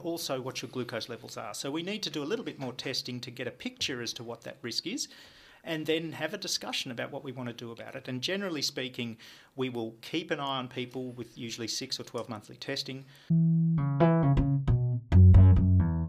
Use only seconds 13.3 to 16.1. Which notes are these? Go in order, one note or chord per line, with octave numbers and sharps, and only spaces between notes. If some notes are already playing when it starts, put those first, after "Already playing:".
Already playing: E3
C#3
E3
C#3
C#3
B2
F#2
F#2
F#2
E2